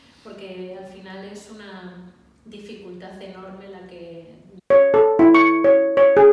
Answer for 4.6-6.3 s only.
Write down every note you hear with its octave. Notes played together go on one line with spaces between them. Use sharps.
C#5
A4
E4
C#6
C#5
C#5
G#4